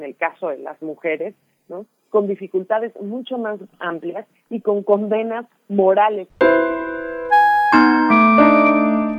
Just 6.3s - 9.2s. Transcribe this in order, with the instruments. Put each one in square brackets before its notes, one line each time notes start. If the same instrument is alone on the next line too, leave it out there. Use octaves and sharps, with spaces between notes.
[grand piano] E4 C5 [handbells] B4
[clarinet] G#5
[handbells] B3 D#4 G6 [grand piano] C6
[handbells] A3 [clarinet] D6
[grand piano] D4 D#4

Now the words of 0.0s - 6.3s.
el caso de las mujeres, ¿no? Con dificultades mucho más amplias y con condenas morales